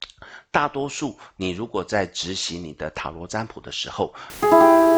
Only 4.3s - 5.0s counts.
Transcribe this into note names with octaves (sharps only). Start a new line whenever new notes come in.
G#4
E4
G4